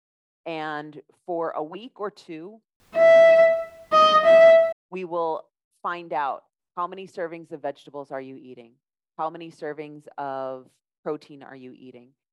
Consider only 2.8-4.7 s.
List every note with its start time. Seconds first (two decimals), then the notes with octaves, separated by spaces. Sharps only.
2.96 E5
3.93 D#5
4.25 E5